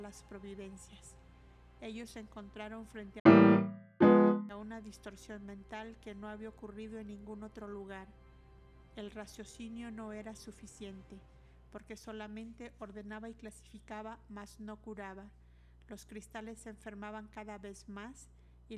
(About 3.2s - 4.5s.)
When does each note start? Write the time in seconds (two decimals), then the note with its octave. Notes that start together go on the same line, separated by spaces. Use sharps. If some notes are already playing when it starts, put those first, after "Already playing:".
3.25 A2 E3 G3 A#3
4.00 F3 G#3 B3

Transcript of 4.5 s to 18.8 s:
a una distorsión mental que no había ocurrido en ningún otro lugar el raciocinio no era suficiente, porque solamente ordenaba y clasificaba, mas no curaba. Los cristales se enfermaban cada vez más y